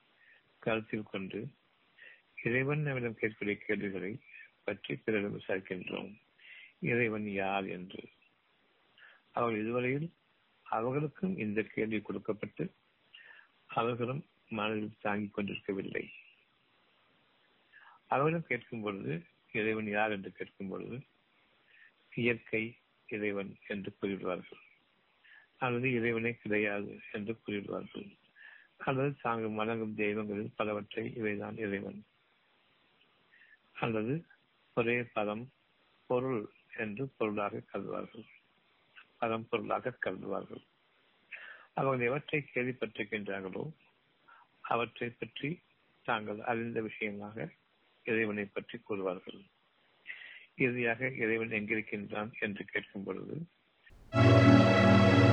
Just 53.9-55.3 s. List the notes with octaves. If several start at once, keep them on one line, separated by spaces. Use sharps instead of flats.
G2 A#2 C#4 E5